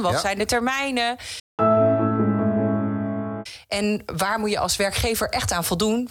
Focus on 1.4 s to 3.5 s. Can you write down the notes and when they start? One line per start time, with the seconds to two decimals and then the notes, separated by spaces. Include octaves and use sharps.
1.59 A2 E5 E6
1.80 C#4
1.99 A2
2.19 G#3
2.39 A2
2.58 C#4